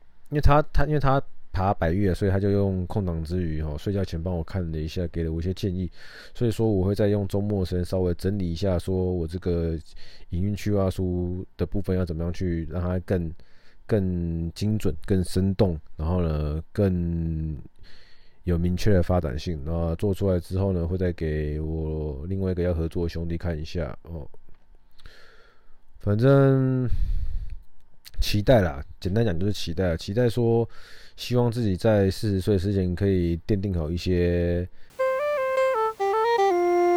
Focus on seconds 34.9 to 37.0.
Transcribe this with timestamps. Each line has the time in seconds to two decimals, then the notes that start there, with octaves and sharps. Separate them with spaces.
35.00 C5
35.19 D5
35.38 C5
35.57 C5
35.75 A4
36.00 G4
36.13 A4
36.25 A#4
36.38 G4
36.51 F4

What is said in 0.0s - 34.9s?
因为他他因为他爬百越，所以他就用空档之余哈睡觉前帮我看了一下，给了我一些建议。所以说我会再用周末时间稍微整理一下，说我这个营运计划书的部分要怎么样去让它更更精准、更生动，然后呢更。有明确的发展性，那做出来之后呢，会再给我另外一个要合作的兄弟看一下哦。反正期待啦，简单讲就是期待，期待说希望自己在四十岁之前可以奠定好一些